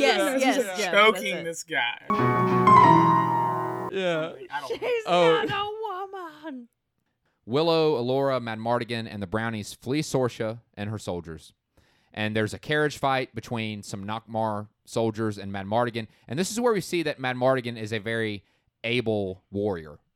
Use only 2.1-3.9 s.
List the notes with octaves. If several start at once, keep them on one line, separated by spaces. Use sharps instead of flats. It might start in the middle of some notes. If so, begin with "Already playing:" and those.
Already playing: G#3 C#6
B2
F#3
B2
G#3 C6
B5
E3 A#5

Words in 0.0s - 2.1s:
Yes, He's yes, yes, choking that's this guy.